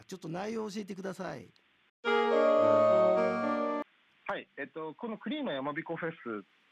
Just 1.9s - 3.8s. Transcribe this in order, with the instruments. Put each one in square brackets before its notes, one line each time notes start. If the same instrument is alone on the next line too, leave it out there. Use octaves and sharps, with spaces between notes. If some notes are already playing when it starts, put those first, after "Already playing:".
[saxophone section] A#3 G#4 A#4
D4 C#5 D#5
A2
F#3
A#3
D4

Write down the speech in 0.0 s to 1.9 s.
ちょっと内容を教えてください。